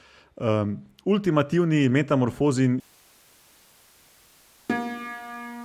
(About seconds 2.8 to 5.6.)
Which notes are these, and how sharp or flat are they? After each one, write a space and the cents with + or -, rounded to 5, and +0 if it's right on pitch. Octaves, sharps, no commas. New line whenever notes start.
A#3 +35